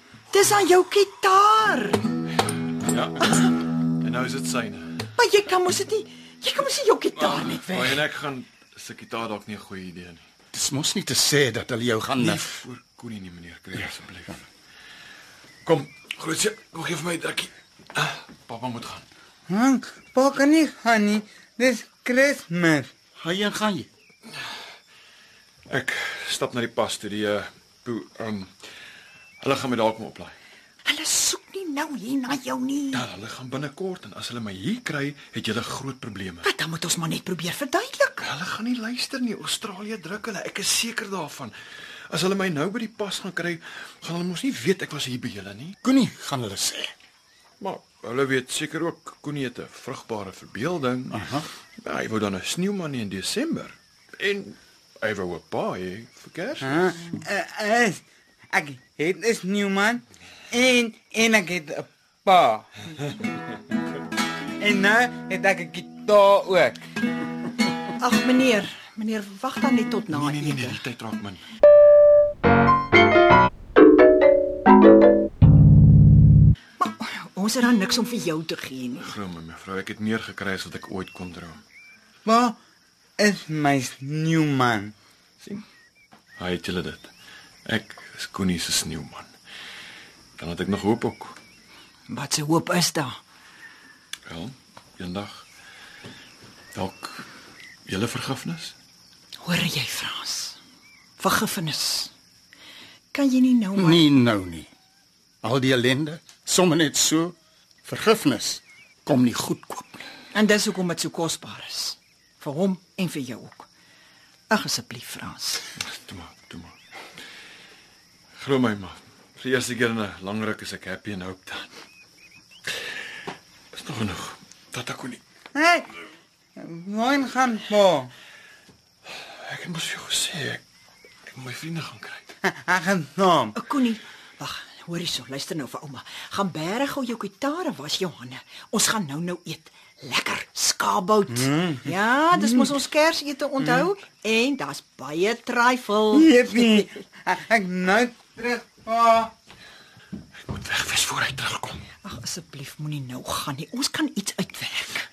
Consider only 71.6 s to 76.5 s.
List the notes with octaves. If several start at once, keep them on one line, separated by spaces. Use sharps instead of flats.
D5
F#1 A#3
C6
G2 A3 F4 C7 C#7 G7
F4 D#5
B1 B5
D4 D#4 F#4 G#4 A4 B4
F#4 B4 D#5
C#5 D5
G#3 C4 F#4 B5
E4 A4 B4 C#5
B4 D5
G#1 C#2